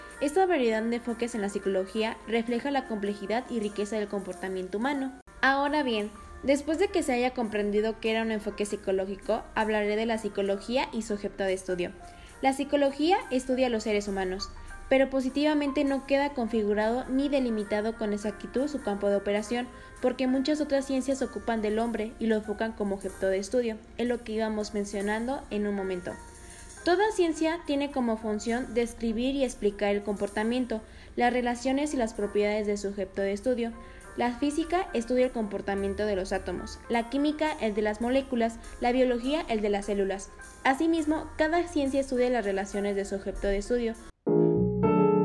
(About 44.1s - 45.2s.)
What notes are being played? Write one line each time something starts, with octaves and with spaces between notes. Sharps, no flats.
E3 A3 D4 F4 G#4 A#4
C2 B2 F#3
D#3 F#3 A3 D4 A4
G#4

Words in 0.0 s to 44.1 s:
esta variedad de enfoques en la psicología refleja la complejidad y riqueza del comportamiento humano. Ahora bien, después de que se haya comprendido que era un enfoque psicológico, hablaré de la psicología y su objeto de estudio. La psicología estudia a los seres humanos, pero positivamente no queda configurado ni delimitado con exactitud su campo de operación, porque muchas otras ciencias ocupan del hombre y lo enfocan como objeto de estudio, es lo que íbamos mencionando en un momento. Toda ciencia tiene como función describir y explicar el comportamiento, las relaciones y las propiedades del sujeto de estudio. La física estudia el comportamiento de los átomos, la química el de las moléculas, la biología el de las células. Asimismo, cada ciencia estudia las relaciones de su objeto de estudio